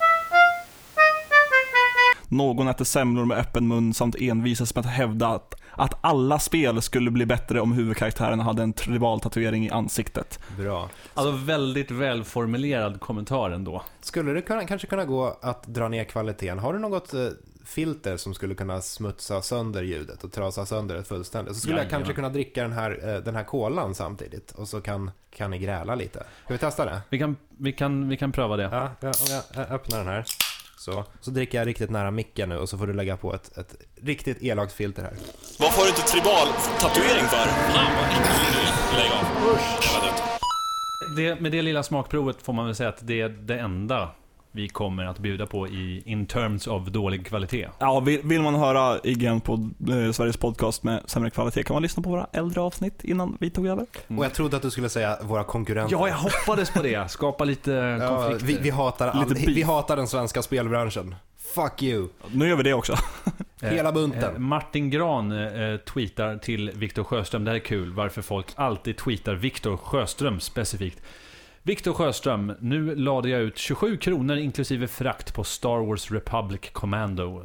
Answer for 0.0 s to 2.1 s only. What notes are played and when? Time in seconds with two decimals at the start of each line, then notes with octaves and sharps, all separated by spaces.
0.01 E5
0.33 F5
0.98 D#5
1.32 D5
1.52 C5
1.74 B4
1.97 B4